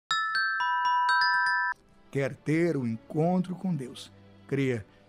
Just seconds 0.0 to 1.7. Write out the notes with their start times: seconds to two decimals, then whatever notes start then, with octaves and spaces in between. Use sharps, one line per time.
0.11 E6 A6
0.35 G6
0.60 B5
0.85 B5
1.09 E6 G6
1.21 A6
1.34 G6
1.46 A6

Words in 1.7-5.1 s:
Quer ter um encontro com Deus? Creia